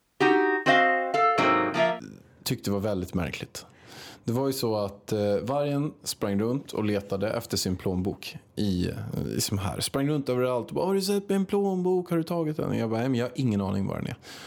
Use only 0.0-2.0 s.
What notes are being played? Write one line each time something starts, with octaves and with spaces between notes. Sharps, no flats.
D#4 F#4 G4
C4 F#4 C5 D#5 F5
A4 F5
G#2 C3 F#3 A#3 C4 D#4
F3 A#3 F4 E5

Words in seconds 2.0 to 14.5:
tyckte var väldigt märkligt. Det var ju så att eh, vargen sprang runt och letade efter sin plånbok. I, liksom här. Sprang runt överallt och bara, har du sett min plånbok? Har du tagit den? Jag bara, nej men jag har ingen aning var den är.